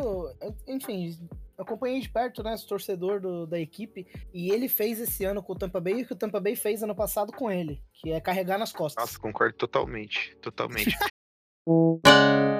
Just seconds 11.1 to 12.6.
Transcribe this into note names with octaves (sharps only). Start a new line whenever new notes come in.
E3
C#3 G#3 D5 F#5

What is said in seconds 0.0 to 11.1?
muito- enfim, acompanhei de perto, né, esse torcedor do- da equipe, e ele fez esse ano com o Tampa Bay o que o Tampa Bay fez ano passado com ele, que é carregar nas costas. Nossa, concordo totalmente, totalmente.